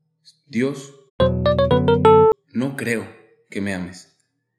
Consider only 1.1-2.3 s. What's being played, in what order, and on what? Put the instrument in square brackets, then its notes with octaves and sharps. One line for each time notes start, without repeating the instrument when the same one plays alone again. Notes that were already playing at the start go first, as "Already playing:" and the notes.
[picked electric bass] E2 B2 F#3 [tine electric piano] C5
[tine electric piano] D5
C#5
[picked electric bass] F#2 D3 F#3 B3 [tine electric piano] B4
[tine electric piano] A#4
A4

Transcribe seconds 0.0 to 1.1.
Dios,